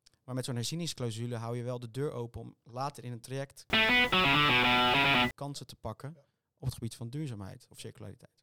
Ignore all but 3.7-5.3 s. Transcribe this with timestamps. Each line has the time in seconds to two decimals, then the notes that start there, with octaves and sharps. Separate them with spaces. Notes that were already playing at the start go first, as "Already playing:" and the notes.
3.74 A3
3.89 B3
4.13 F#3
4.24 C#3
4.33 D3
4.49 B2
4.64 B2
4.94 C#3
5.05 C#3
5.15 B2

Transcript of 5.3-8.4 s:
kansen te pakken op het gebied van duurzaamheid of circulariteit.